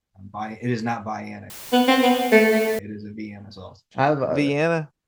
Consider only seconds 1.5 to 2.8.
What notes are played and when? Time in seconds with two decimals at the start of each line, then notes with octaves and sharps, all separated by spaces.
1.73 B3
1.88 C4
2.03 B3
2.32 A3
2.52 A3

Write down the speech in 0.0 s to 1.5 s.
Vi- It is not Vienna.